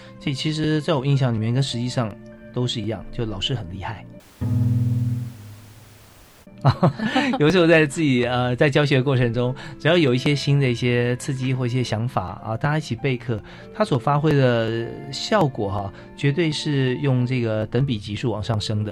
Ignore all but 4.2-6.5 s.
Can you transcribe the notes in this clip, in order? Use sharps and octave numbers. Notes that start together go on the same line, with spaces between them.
G#2 B2